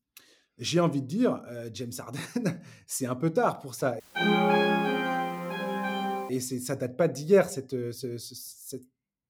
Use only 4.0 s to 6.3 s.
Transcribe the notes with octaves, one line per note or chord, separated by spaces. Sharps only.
F3 G#3 C#4 G5
G#5
F3 C4 G5
G3 C4 G#5
G5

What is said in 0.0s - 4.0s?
j'ai envie de dire, euh, James Harden, c'est un peu tard pour ça.